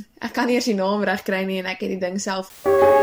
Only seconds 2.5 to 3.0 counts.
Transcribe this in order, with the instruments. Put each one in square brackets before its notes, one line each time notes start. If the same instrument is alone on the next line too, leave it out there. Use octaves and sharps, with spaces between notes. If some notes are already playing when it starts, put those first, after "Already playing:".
[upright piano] G4 [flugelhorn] C#5
[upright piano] G#4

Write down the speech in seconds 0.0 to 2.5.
ek kan nie eens die naam reg kry nie en ek het die ding self